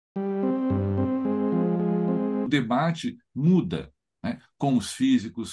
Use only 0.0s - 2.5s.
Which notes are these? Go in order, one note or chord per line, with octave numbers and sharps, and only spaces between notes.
G3
C4
G2
C4
G#3
F3
G#3
C4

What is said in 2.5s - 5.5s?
debate muda né, com os físicos,